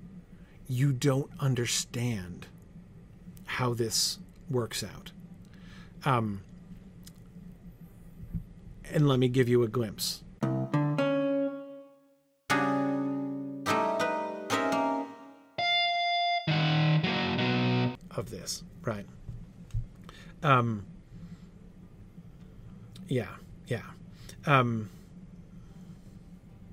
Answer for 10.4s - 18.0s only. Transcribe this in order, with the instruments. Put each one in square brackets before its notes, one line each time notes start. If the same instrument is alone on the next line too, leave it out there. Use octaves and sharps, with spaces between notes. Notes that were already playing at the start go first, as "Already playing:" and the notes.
[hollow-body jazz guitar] C2
D3
C#4
[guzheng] C#3 G3 D4 F#4 G#4
G3 A3 D#4 E4 G4
D#4 B4
C4 C#4 D#4 A#4 E5
A#3
[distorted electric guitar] F5
D#3 F#5
F#3 A#3
B2 F#3